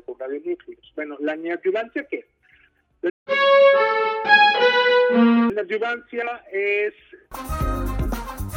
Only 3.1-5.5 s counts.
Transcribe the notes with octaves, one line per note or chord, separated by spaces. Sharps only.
C#5
A4
G#5
B4
A#3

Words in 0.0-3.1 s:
con radionúcleos. Bueno, ¿la neoadyuvancia qué? La